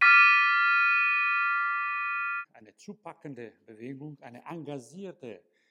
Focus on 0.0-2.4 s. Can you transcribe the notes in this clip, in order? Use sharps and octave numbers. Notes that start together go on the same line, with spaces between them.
D6 F6 A6 B6 D#7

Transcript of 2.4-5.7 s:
eine zupackende Bewegung, eine engagierte